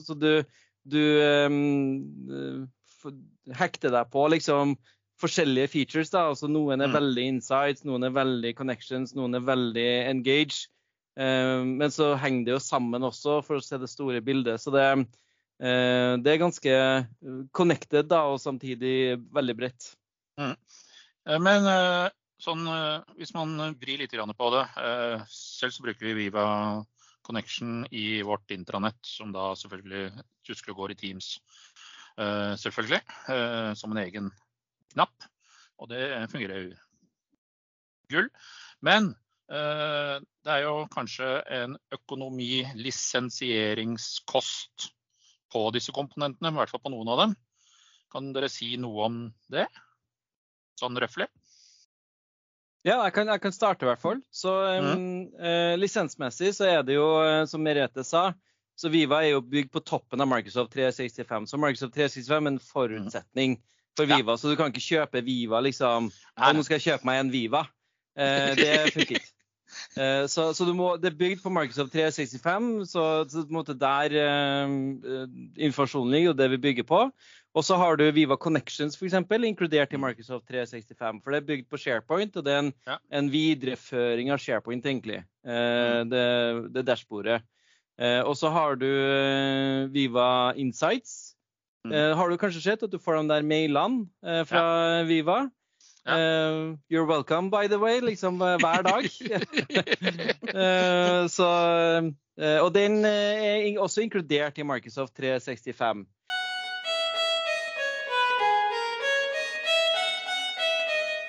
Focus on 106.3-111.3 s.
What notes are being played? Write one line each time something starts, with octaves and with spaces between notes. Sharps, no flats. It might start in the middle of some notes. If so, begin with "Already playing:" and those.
Already playing: F#5
E5
E5
D#5
C#5
B4
G#4
A#4
C#5
D#5
E5
F#5
F#5
E5
D#5